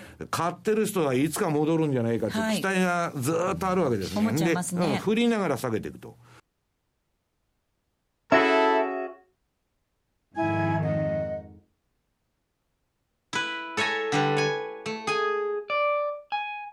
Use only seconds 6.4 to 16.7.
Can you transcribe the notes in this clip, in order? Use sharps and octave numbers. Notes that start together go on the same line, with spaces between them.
C#4 E4 F#4 G#4 A4 E5
F2 G#2 D#3 E4 G#5 G#6
D#5 F#5
E4 B4
A4 C#5 E5 G#5 A#5
D3 G3 B4
C#5 G#5
A3
G#4 G#5
D5
G#5